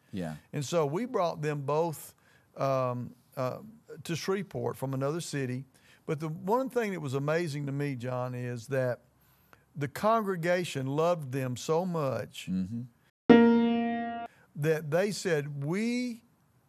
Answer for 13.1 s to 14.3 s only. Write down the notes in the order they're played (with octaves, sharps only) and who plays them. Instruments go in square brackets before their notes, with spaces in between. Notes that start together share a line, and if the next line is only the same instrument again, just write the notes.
[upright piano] A#3